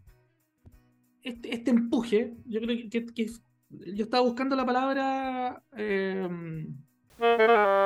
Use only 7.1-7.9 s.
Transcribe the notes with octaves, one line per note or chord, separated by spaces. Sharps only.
A#3
A3
A#3
G#3
G3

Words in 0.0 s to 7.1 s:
Este, este empuje, yo creo que, que, es yo estaba buscando la palabra, em,